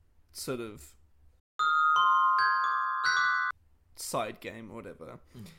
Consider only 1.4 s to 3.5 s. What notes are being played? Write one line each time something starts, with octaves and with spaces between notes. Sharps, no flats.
D#6 F6
C6
G6 G#6
D6
E6 F#6 G6 B6
D6